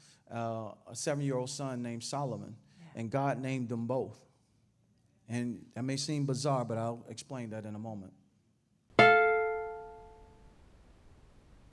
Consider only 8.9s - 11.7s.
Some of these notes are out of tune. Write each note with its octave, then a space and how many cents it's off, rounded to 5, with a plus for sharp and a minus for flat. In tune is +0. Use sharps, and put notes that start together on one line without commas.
A4 -5 F5 +0